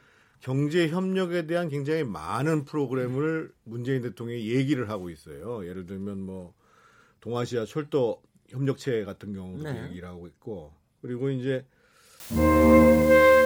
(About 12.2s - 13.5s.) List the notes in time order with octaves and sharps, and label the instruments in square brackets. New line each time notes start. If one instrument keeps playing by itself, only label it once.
[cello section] D#2 C5
[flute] C5